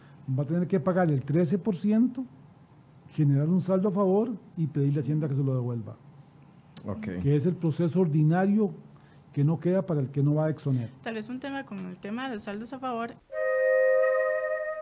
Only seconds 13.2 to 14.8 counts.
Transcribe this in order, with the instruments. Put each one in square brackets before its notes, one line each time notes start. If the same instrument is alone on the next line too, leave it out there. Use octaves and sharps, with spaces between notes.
[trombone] C5 [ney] D#5